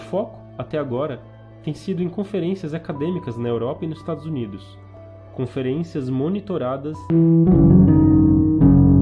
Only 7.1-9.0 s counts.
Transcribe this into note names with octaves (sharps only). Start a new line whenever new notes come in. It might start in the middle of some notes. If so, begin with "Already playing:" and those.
Already playing: E3
F#3
G#1 F#2 C#3 E3
F#3
D#3
G#1 F#2 C#3